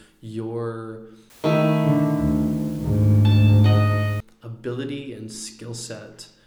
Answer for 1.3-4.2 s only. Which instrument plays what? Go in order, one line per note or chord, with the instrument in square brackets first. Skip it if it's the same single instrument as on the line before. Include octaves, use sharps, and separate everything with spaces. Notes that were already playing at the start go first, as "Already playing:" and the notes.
[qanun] D#3 A3 E4
[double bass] D3
D2
D2 G#2
[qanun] A5
D#5 F#5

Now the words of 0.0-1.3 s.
your